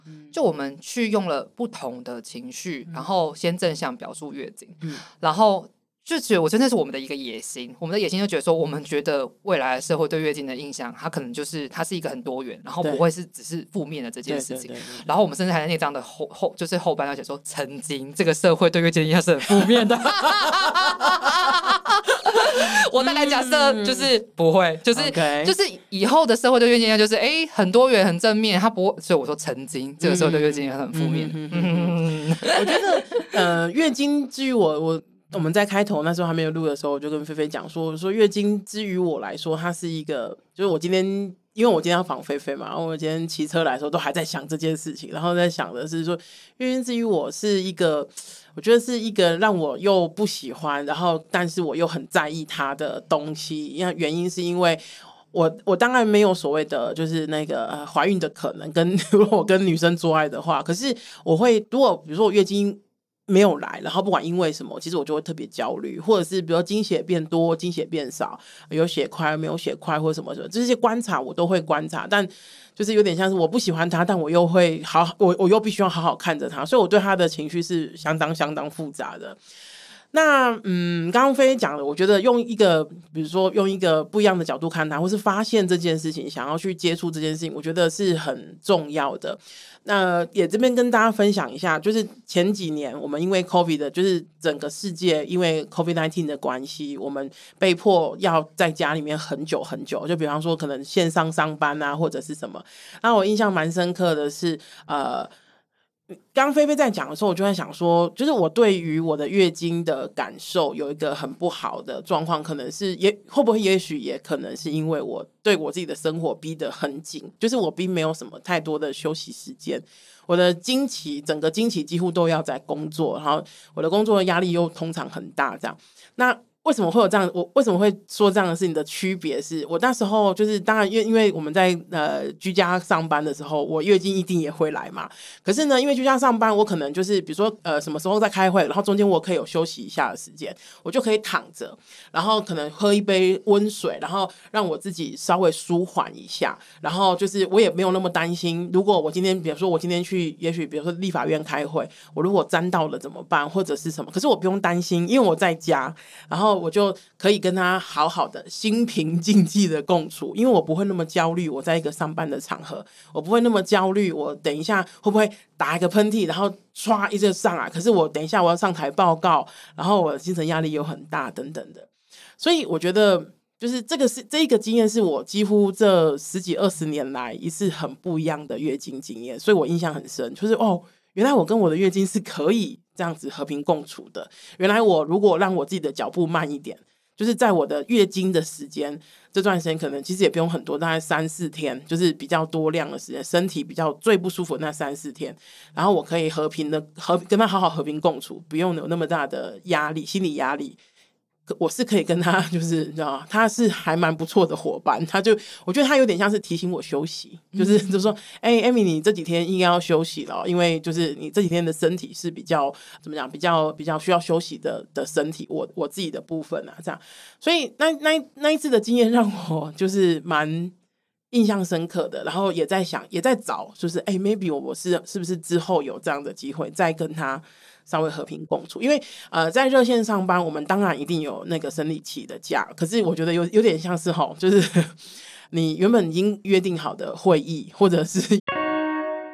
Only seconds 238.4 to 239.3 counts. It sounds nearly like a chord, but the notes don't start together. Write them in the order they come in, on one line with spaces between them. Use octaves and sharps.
C#5 F#4 D#4